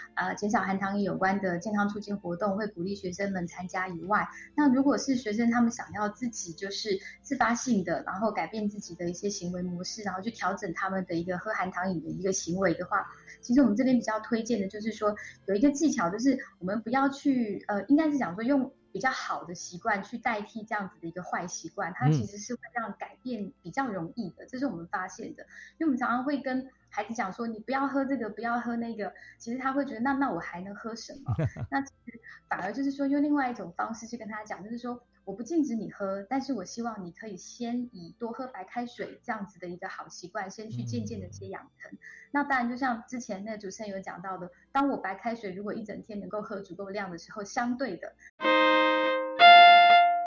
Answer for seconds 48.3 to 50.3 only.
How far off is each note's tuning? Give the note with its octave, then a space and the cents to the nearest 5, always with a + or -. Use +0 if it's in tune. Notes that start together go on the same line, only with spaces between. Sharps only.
D#4 +0 C5 +0
F5 +0 A5 +0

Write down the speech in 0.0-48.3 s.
呃减少含糖饮有关的健康促进活动，会鼓励学生们参加以外，那如果是学生他们想要自己就是自发性的，然后改变自己的一些行为模式，然后去调整他们的一个喝含糖饮的一个行为的话，其实我们这边比较推荐的就是说，有一个技巧，就是我们不要去呃，应该是讲说用。比较好的习惯去代替这样子的一个坏习惯，它其实是会让改变比较容易的，这是我们发现的。因为我们常常会跟孩子讲说，你不要喝这个，不要喝那个，其实他会觉得，那那我还能喝什么？那其实反而就是说，用另外一种方式去跟他讲，就是说。我不禁止你喝，但是我希望你可以先以多喝白开水这样子的一个好习惯，先去渐渐的去养成。那当然，就像之前那主持人有讲到的，当我白开水如果一整天能够喝足够量的时候，相对的，